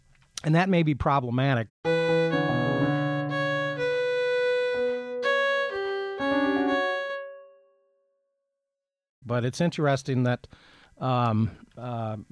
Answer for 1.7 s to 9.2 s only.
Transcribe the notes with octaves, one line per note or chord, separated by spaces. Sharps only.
E3 B4
E3
D3 C#5
B2
C#3
D3
C#5
B4
B3
C#5
G4
C#4 C#5
D4
G4
F#4
C#5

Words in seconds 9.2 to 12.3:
But it's interesting that um, uh,